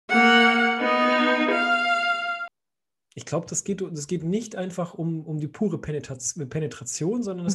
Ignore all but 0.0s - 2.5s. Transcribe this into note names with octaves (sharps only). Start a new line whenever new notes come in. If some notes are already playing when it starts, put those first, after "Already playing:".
A#3 F#5
B3 D#4
F5